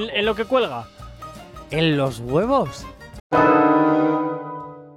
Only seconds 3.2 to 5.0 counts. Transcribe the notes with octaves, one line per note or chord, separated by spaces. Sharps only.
D3 D#3 E4 A4 B4 D#6